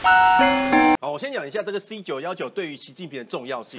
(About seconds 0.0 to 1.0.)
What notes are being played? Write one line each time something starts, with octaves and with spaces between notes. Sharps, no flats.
F#5 A#5 E6 F#6
C4 C#5 C7
B3 D#4 G5